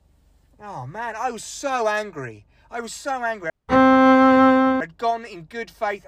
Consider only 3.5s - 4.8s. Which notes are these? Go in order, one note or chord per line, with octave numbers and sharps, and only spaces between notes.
C4